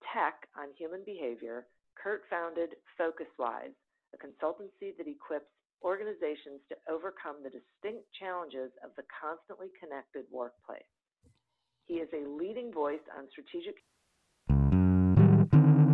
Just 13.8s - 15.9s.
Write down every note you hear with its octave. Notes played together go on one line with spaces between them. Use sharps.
C#2
F#2
A2 D#3 F#3 G3
D3 D#3 C4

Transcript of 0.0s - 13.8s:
tech on human behavior, Curt founded FocusWise, a consultancy that equips organizations to overcome the distinct challenges of the constantly connected workplace. He is a leading voice on strategic